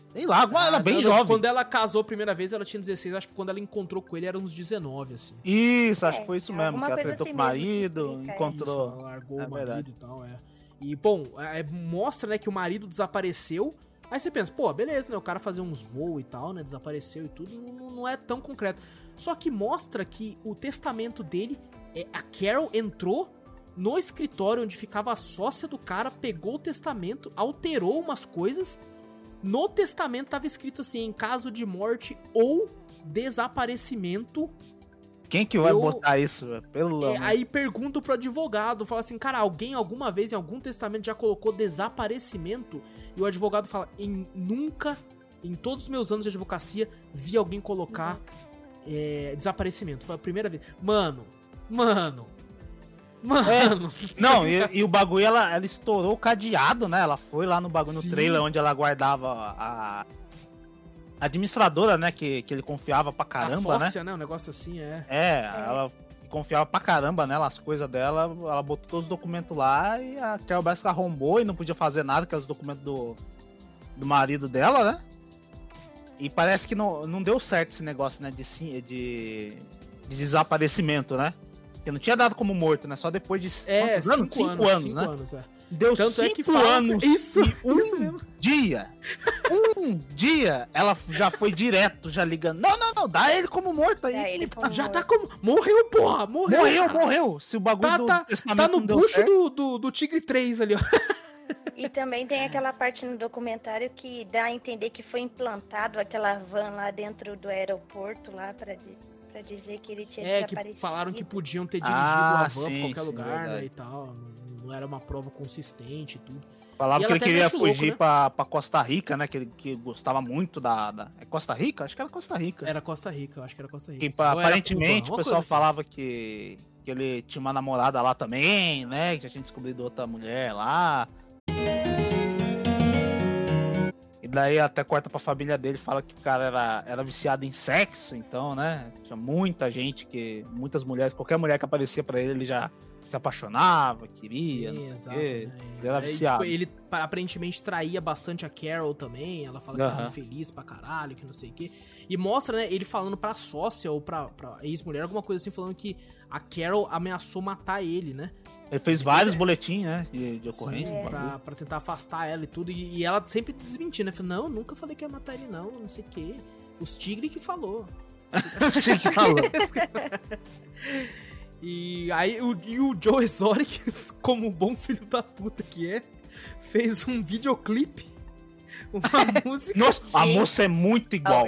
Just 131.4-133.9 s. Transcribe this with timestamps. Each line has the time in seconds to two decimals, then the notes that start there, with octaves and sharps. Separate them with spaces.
131.48 G#4
131.57 D#2
131.66 D#4
131.84 D#2 F4
131.98 G#4
132.11 F#3 G#4
132.39 F#2 A#3
132.65 F#2 A#3
132.80 A#3
132.93 D#3 C#4
133.19 F#3
133.47 D#3
133.74 F#3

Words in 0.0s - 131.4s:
Sei lá, agora ah, ela bem jovem. Quando ela casou a primeira vez, ela tinha 16. Acho que quando ela encontrou com ele, era uns 19, assim. Isso, acho é, que foi isso mesmo. Que ela assim com o marido, encontrou. Isso, largou é o marido verdade. e tal, é. E, bom, é, mostra, né, que o marido desapareceu. Aí você pensa, pô, beleza, né? O cara fazer uns voos e tal, né? Desapareceu e tudo, não, não é tão concreto. Só que mostra que o testamento dele, é, a Carol entrou no escritório onde ficava a sócia do cara, pegou o testamento, alterou umas coisas. No testamento tava escrito assim: em caso de morte ou desaparecimento. Quem que vai eu, botar isso, pelo é, Aí pergunto pro advogado, fala assim, cara, alguém alguma vez em algum testamento já colocou desaparecimento? E o advogado fala, em nunca, em todos os meus anos de advocacia, vi alguém colocar uhum. é, desaparecimento. Foi a primeira vez. Mano, mano, Mano. É. Não, e, e, o bagulho, ela, ela estourou o cadeado, né? Ela foi lá no bagulho, Sim. no trailer, onde ela guardava a administradora, né? Que, que ele confiava pra caramba, a sócia, né? né? Um negócio assim, é. É, ela confiava pra caramba nela, as coisas dela. Ela botou todos os documentos lá e a Carol Baskin arrombou e não podia fazer nada, que os documentos do, do marido dela, né? E parece que não, não deu certo esse negócio, né? De, de, de desaparecimento, né? Porque não tinha dado como morto, né? Só depois de é, anos? Cinco, cinco anos, anos, cinco né? Anos, é. Deu Tanto cinco é que fala... anos isso, um isso mesmo. dia. Um dia ela já foi direto, já ligando. Não, não, não, dá ele como morto aí. Ele como já morto. tá como. Morreu, porra! Morreu! Morreu, morreu. Se o bagulho tá, tá, tá no bucho do, do, do Tigre 3 ali, ó. E também tem aquela parte no documentário que dá a entender que foi implantado aquela van lá dentro do aeroporto lá para para dizer que ele tinha é, desaparecido. Que falaram que podiam ter dirigido ah, a van sim, pra qualquer sim, lugar, verdade. né, e tal. Não, era uma prova consistente e tudo. Falavam que ele queria fugir louco, né? pra, pra Costa Rica, né? Que ele que gostava muito da, da, É Costa Rica? Acho que era Costa Rica. Era Costa Rica, eu acho que era Costa Rica. Que, aparentemente Cuba, o pessoal assim. falava que, que ele tinha uma namorada lá também, né? Que já tinha descobrido outra mulher lá.